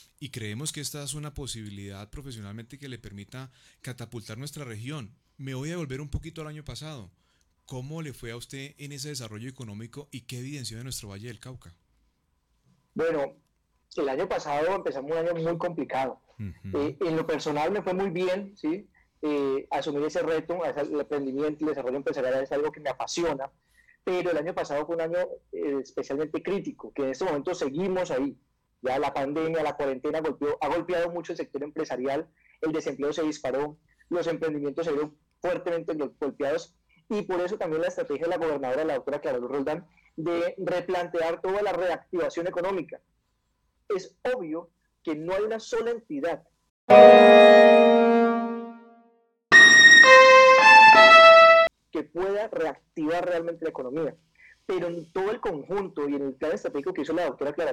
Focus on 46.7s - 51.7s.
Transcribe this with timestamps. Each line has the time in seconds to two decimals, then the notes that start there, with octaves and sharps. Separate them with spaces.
46.90 G#3 A#3 B3 G#4 D#5
49.52 A#6
50.06 C5
50.61 A5
50.95 E5